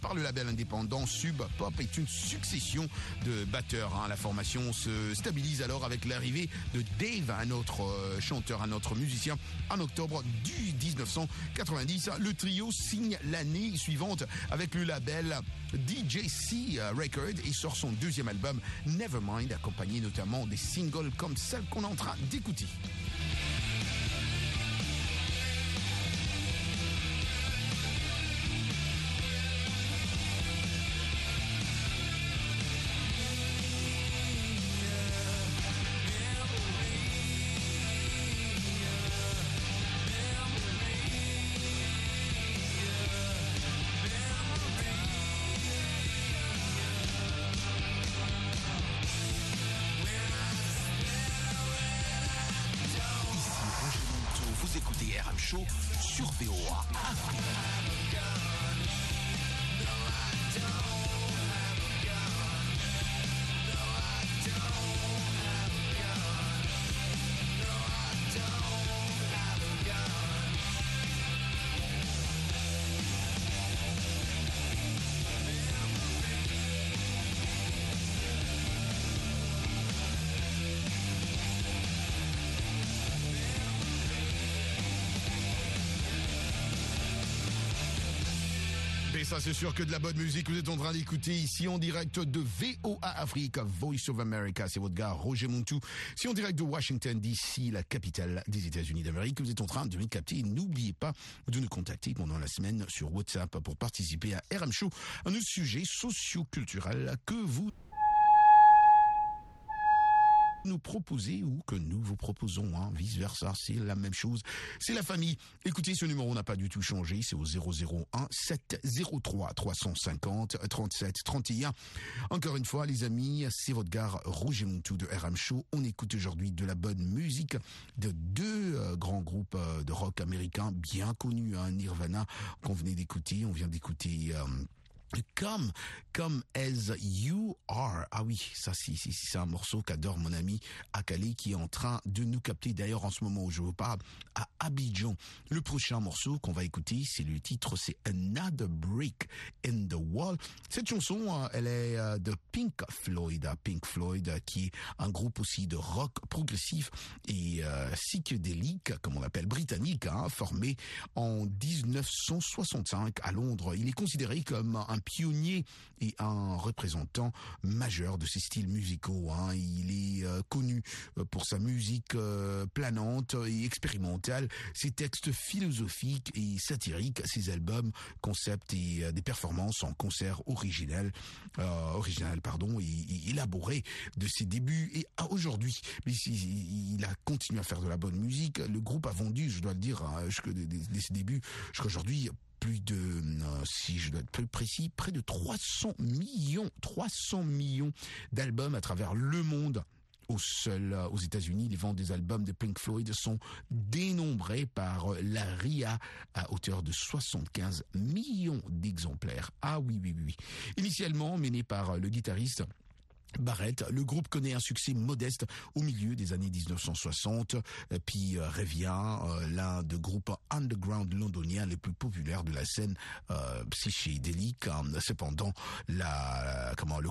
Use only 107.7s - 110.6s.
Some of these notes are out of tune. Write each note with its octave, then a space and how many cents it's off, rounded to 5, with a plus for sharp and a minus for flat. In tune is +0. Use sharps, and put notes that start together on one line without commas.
G#5 +25
G#5 +35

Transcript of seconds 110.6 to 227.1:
nous proposez ou que nous vous proposons. Hein. Vice versa, c'est la même chose. C'est la famille. Écoutez, ce numéro n'a pas du tout changé. C'est au 001 703 350 37 31. Encore une fois, les amis, c'est votre gare Rouge et Montou de RM Show. On écoute aujourd'hui de la bonne musique de deux euh, grands groupes euh, de rock américains bien connus, hein, Nirvana qu'on venait d'écouter. On vient d'écouter euh, Come, come as you are. Ah oui, ça c'est un morceau qu'adore mon ami Akali qui est en train de nous capter d'ailleurs en ce moment où je vous parle à Abidjan. Le prochain morceau qu'on va écouter, c'est le titre, c'est Another Brick in the Wall. Cette chanson, euh, elle est euh, de Pink Floyd, Pink Floyd qui est un groupe aussi de rock progressif et euh, psychédélique, comme on l'appelle britannique, hein, formé en 1965 à Londres. Il est considéré comme un pionnier et un représentant majeur de ces styles musicaux. Hein. Il est euh, connu euh, pour sa musique euh, planante et expérimentale, ses textes philosophiques et satiriques, ses albums, concepts et des performances en concert original, original pardon, et, élaboré de ses débuts et à aujourd'hui. Il a continué à faire de la bonne musique. Le groupe a vendu, je dois le dire, hein, ses débuts, jusqu'à aujourd'hui, plus de, euh, si je dois être plus précis, près de 300 millions, 300 millions d'albums à travers le monde au seul euh, aux États-Unis, les ventes des albums de Pink Floyd sont dénombrées par euh, la RIA à hauteur de 75 millions d'exemplaires. Ah oui, oui, oui. Initialement mené par le guitariste Barrett, le groupe connaît un succès modeste au milieu des années 1960, euh, puis euh, revient euh, l'un des groupes underground londoniens les plus populaires de la scène euh, psychédélique. Cependant, la, comment, le